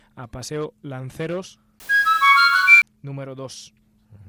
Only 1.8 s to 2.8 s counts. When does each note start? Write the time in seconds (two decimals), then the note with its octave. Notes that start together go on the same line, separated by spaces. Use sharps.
1.89 G#6
2.06 E6
2.21 C#6
2.36 F6
2.54 F#6
2.67 D7